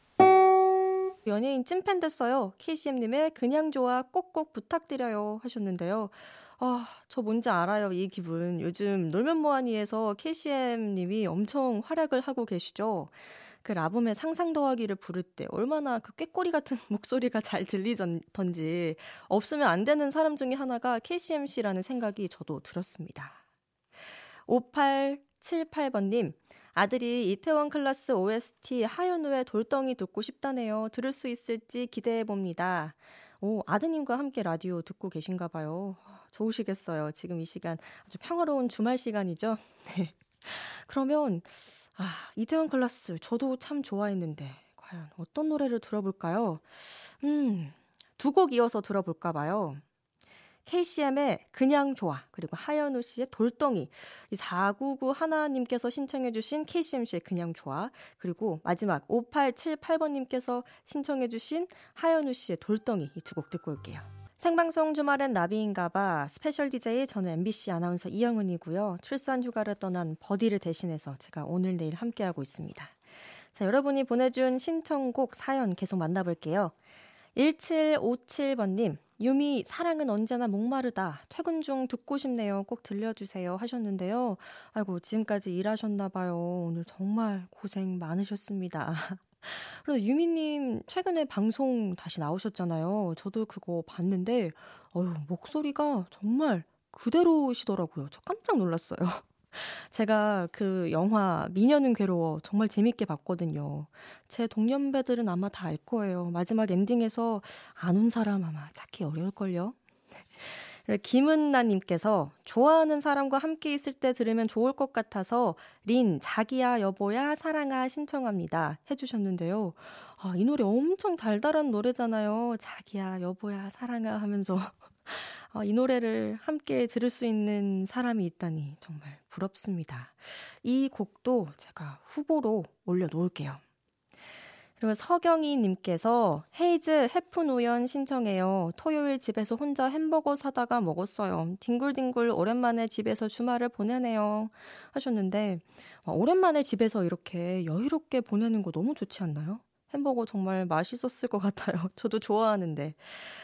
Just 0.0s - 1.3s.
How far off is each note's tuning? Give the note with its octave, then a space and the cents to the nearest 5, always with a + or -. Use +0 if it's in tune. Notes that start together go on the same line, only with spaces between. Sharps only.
F#4 +40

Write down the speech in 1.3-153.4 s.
연예인 찐팬 됐어요. KCM님의 그냥 좋아 꼭꼭 부탁드려요 하셨는데요. 아, 저 뭔지 알아요, 이 기분. 요즘 놀면 뭐하니에서 KCM님이 엄청 활약을 하고 계시죠? 그 라붐의 상상 더하기를 부를 때 얼마나 그 꾀꼬리 같은 목소리가 잘 들리던지 없으면 안 되는 사람 중에 하나가 KCMC라는 생각이 저도 들었습니다. 5878번님, 아들이 이태원 클라스 OST 하현우의 돌덩이 듣고 싶다네요. 들을 수 있을지 기대해 봅니다. 오, 아드님과 함께 라디오 듣고 계신가 봐요. 좋으시겠어요. 지금 이 시간 아주 평화로운 주말 시간이죠. 네. 그러면, 아, 이태원 클라스 저도 참 좋아했는데, 과연 어떤 노래를 들어볼까요? 음, 두곡 이어서 들어볼까 봐요. KCM의 그냥 좋아, 그리고 하현우 씨의 돌덩이, 이499 하나님께서 신청해 주신 KCM 씨의 그냥 좋아, 그리고 마지막 5878번 님께서 신청해 주신 하현우 씨의 돌덩이 이두곡 듣고 올게요. 생방송 주말엔 나비인가봐 special DJ 저는 MBC 아나운서 이영은이고요. 출산 휴가를 떠난 버디를 대신해서 제가 오늘 내일 함께하고 있습니다. 자, 여러분이 보내준 신청곡 사연 계속 만나볼게요. 1757번님, 유미, 사랑은 언제나 목마르다. 퇴근 중 듣고 싶네요. 꼭 들려주세요. 하셨는데요. 아이고, 지금까지 일하셨나봐요. 오늘 정말 고생 많으셨습니다. 그런데 유미님, 최근에 방송 다시 나오셨잖아요. 저도 그거 봤는데, 어휴, 목소리가 정말 그대로시더라고요. 저 깜짝 놀랐어요. 제가 그 영화 미녀는 괴로워 정말 재밌게 봤거든요. 제 동년배들은 아마 다알 거예요. 마지막 엔딩에서 아는 사람 아마 찾기 어려울걸요. 김은나님께서 좋아하는 사람과 함께 있을 때 들으면 좋을 것 같아서 린, 자기야, 여보야, 사랑아 신청합니다. 해주셨는데요. 아, 이 노래 엄청 달달한 노래잖아요. 자기야, 여보야, 사랑아 하면서 어, 이 노래를 함께 들을 수 있는 사람이 있다니 정말 부럽습니다. 이 곡도 제가 후보로 올려놓을게요. 그리고 서경희 님께서 헤이즈 해픈 우연 신청해요. 토요일 집에서 혼자 햄버거 사다가 먹었어요. 뒹굴뒹굴 오랜만에 집에서 주말을 보내네요. 하셨는데 어, 오랜만에 집에서 이렇게 여유롭게 보내는 거 너무 좋지 않나요? 햄버거 정말 맛있었을 것 같아요. 저도 좋아하는데.